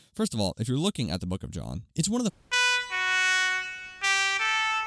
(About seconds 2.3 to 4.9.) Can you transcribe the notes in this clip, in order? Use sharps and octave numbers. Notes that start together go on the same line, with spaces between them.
B4
F#4
G4
A4